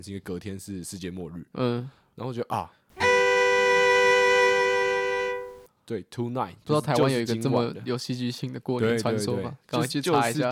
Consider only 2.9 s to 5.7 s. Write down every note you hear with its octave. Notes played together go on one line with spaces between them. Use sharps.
G4 B4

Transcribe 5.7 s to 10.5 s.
对，tonight 不知道台湾有一个这么有戏剧性的过年传说吗？赶快去查一下。